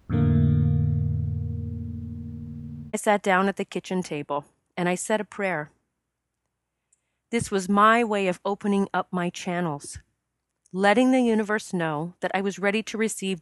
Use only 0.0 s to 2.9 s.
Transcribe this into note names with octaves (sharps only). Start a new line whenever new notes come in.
F2 A2 D3 A3 A#3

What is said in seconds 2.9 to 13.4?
sat down at the kitchen table, and I said a prayer. This was my way of opening up my channels, letting the universe know that I was ready to receive